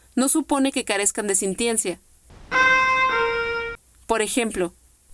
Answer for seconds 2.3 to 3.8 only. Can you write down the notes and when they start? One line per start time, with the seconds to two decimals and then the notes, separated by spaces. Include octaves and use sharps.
2.52 C5
3.11 A#4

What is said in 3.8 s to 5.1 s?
Por ejemplo,